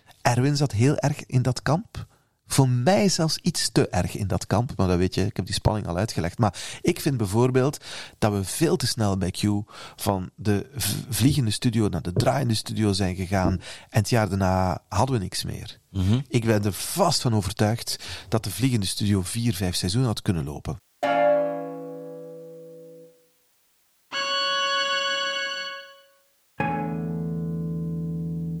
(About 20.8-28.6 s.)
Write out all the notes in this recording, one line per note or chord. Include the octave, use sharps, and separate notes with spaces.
E3 C#4 D5 F5
C#5 F#6
E2 D3 A3 C#5 G#5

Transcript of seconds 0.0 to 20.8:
Erwin zat heel erg in dat kamp. Voor mij zelfs iets te erg in dat kamp, maar dat weet je, ik heb die spanning al uitgelegd. Maar ik vind bijvoorbeeld dat we veel te snel bij Q van de vliegende studio naar de draaiende studio zijn gegaan. En het jaar daarna hadden we niks meer. Mm -hmm. Ik ben er vast van overtuigd dat de vliegende studio vier, vijf seizoenen had kunnen lopen.